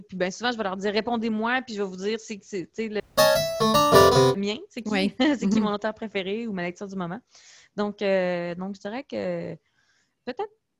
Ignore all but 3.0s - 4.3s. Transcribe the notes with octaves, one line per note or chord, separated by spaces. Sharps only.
C#4 D#5 G#5 A5
E5
A3
D4 A#5
F2 C3 B4 D5 A#5
C3 B3